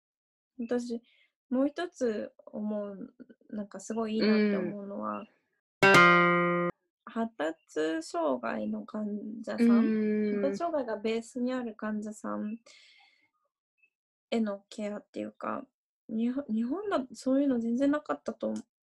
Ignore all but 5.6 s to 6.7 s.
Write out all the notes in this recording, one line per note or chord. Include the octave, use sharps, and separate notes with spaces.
G3
F3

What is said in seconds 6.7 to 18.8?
発達障害の患者さん、うん。発達障害がベースにある患者さんへのケアっていうか、日本日本だとそういうの全然なかったと